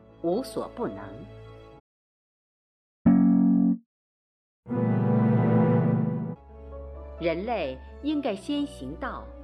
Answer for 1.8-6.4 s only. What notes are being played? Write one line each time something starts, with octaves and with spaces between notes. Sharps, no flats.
F#3 A#3 C#4
A#2 C#3 E3 G3 A3 B3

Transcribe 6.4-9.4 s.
人类应该先行道，